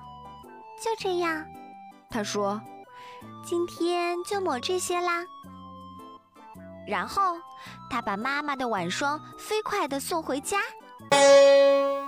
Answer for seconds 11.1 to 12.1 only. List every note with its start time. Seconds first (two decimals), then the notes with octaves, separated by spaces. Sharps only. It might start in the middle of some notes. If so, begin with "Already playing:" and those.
11.12 C#4